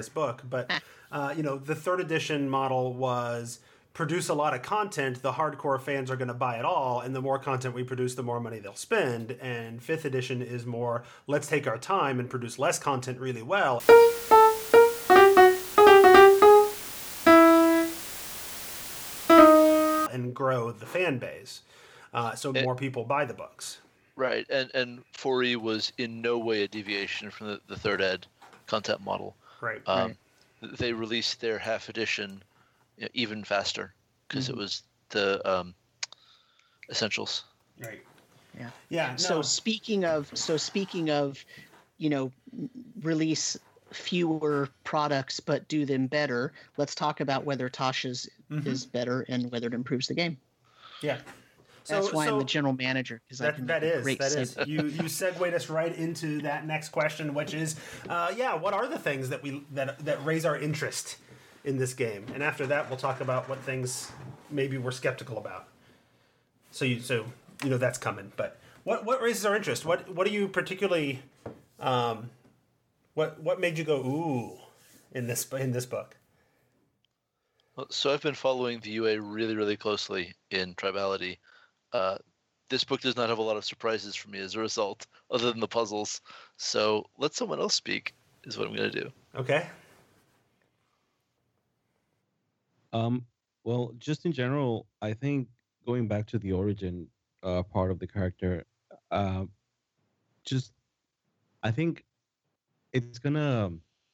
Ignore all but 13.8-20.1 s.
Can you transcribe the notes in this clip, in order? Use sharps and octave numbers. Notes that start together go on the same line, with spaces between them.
A#4
A4
A#4
F#4
G4
F#4
G#4
G4
F#4
G4
G#4
E4
E4
D#4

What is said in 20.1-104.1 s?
and grow the fan base, uh, so more people buy the books. right, and and 4E was in no way a deviation from the, the third ed content model. Right. Um, They released their half edition you know, even faster because Mm-hmm. it was the um, essentials. right. Yeah Yeah. so no. speaking of so speaking of you know release fewer products but do them better let's talk about whether tasha's Mm-hmm. is better and whether it improves the game yeah. that's why so- i'm the general manager because i That, can that make a is great that is you you segued us right into that next question, which is, uh, yeah, what are the things that we that that raise our interest in this game? And after that, we'll talk about what things maybe we're skeptical about. So you so you know that's coming. But what what raises our interest? What what do you particularly, um, what what made you go ooh in this in this book? Well, So I've been following the UA really, really closely in Tribality. Uh, this book does not have a lot of surprises for me as a result, other than the puzzles. So let someone else speak. Is what I'm going to do. Okay. Um, well, just in general, I think going back to the origin uh, part of the character, uh, just I think it's gonna